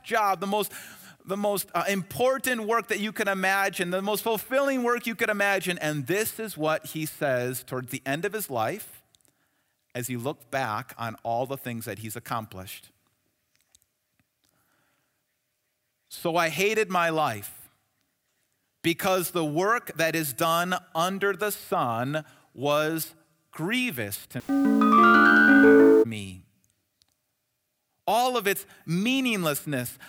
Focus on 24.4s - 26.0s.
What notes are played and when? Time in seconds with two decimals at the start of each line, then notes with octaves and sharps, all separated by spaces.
24.49 C#4
24.65 A3
24.81 A3 D#6
24.92 D6
24.98 F4
25.03 F6
25.14 D4 F#6
25.26 G6
25.31 A3
25.36 F#6
25.48 C#4
25.63 A4
25.80 E4